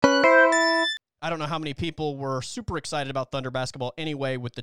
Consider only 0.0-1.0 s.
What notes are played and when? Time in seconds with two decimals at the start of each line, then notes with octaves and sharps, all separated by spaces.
0.04 C#4 B4 F#6
0.24 E4 C5
0.52 A6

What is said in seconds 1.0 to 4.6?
I don't know how many people were super excited about Thunder basketball anyway with the